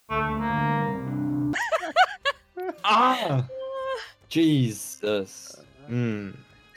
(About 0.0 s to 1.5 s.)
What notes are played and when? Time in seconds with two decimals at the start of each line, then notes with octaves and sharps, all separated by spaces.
0.10 D2 A3
0.29 A3
0.39 A#3
0.49 D3
0.69 G3
0.88 C3
1.07 D4
1.27 D2